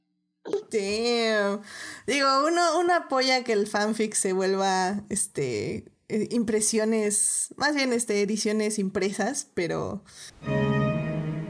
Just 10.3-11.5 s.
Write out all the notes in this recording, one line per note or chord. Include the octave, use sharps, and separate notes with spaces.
D#2 C#3 G#3 A3 D#5
D#3 E3 G#3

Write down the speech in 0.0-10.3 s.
Damn. Digo, uno, uno apoya que el fanfic se vuelva este eh, impresiones, más bien este, ediciones impresas, pero,